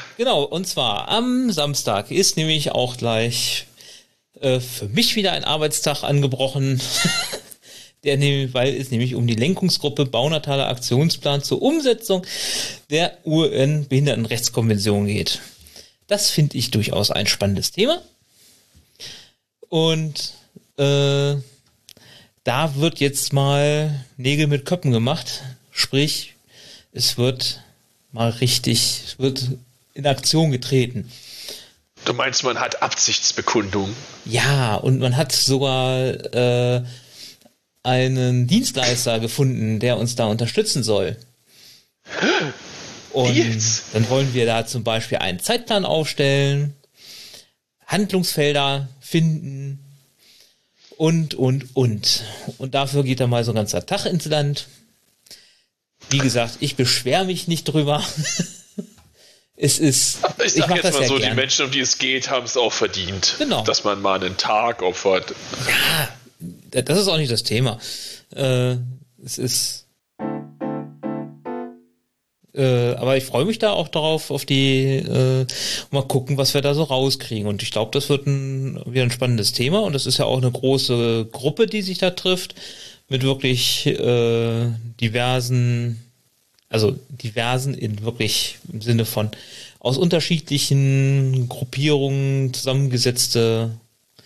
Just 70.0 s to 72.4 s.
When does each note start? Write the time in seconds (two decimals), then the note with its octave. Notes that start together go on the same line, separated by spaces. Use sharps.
70.19 D3 A3 C4 E4
70.61 D3 A3 C4 E4
71.03 D3 A3 C4 E4
71.45 B3 F4 A4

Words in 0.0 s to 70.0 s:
genau, und zwar am Samstag ist nämlich auch gleich äh, für mich wieder ein Arbeitstag angebrochen. Der, weil es nämlich um die Lenkungsgruppe Baunataler Aktionsplan zur Umsetzung der UN-Behindertenrechtskonvention geht. Das finde ich durchaus ein spannendes Thema. Und äh, da wird jetzt mal Nägel mit Köppen gemacht. Sprich, es wird mal richtig, es wird in Aktion getreten. Du meinst, man hat Absichtsbekundung? Ja, und man hat sogar äh, einen Dienstleister gefunden, der uns da unterstützen soll. Und Deals. dann wollen wir da zum Beispiel einen Zeitplan aufstellen, Handlungsfelder finden und, und, und. Und dafür geht dann mal so ein ganzer Tag ins Land. Wie gesagt, ich beschwere mich nicht drüber. es ist. Ich sag ich jetzt mal so, gern. die Menschen, um die es geht, haben es auch verdient. Genau. Dass man mal einen Tag opfert. Ja, das ist auch nicht das Thema. Äh, es ist.